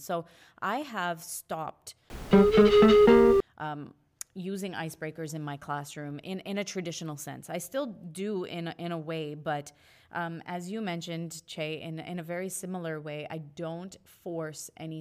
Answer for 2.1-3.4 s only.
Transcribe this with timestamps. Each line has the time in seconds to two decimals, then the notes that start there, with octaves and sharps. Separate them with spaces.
2.32 G3 G#4
2.52 A4
2.57 G#3
2.65 A4
2.70 G#4
2.82 A3
2.88 G#4
3.07 A#3 G4